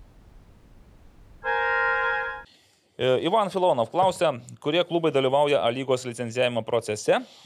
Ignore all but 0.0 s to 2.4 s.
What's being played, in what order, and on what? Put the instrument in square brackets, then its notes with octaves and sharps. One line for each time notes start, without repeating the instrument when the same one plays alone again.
[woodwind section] A#4 C5 G#5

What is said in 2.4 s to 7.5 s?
E, Ivan Filonov klausia, kurie klubai dalyvauja A lygos licenzijavimo procese.